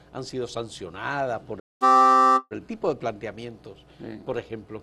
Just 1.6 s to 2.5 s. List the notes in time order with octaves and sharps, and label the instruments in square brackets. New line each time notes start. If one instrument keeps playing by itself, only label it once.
[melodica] C4 G4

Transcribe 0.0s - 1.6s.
han sido sancionadas por